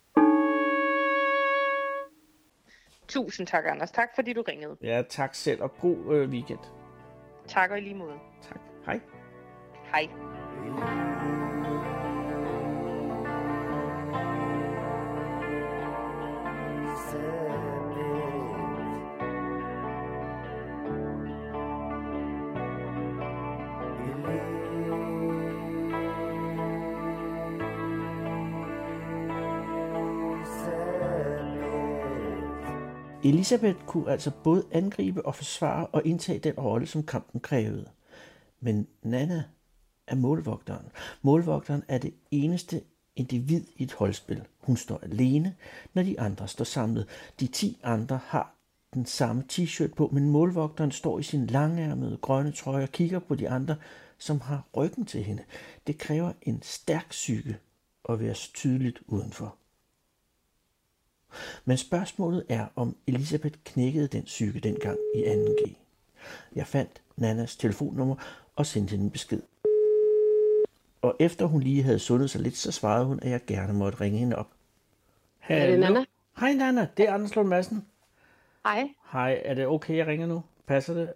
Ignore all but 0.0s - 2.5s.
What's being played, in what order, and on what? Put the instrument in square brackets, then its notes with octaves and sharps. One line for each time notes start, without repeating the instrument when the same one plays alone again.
[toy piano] D4 D#4 A4 [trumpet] C#5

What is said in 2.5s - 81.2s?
Tusind tak, Anders. Tak fordi du ringede. Ja, tak selv, og god øh, weekend. Tak og i lige måde. Tak. Hej. Hej. Elisabeth kunne altså både angribe og forsvare og indtage den rolle, som kampen krævede. Men Nana er målvogteren. Målvogteren er det eneste individ i et holdspil. Hun står alene, når de andre står samlet. De ti andre har den samme t-shirt på, men målvogteren står i sin langærmede grønne trøje og kigger på de andre, som har ryggen til hende. Det kræver en stærk psyke at være tydeligt udenfor. Men spørgsmålet er, om Elisabeth knækkede den psyke dengang i 2G. Jeg fandt Nannas telefonnummer og sendte hende en besked. Og efter hun lige havde sundet sig lidt, så svarede hun, at jeg gerne måtte ringe hende op. Er det Nana? Hej Nana, det er Anders Lund Madsen. Hej, Hej, er det okay, jeg ringer nu? Passer det?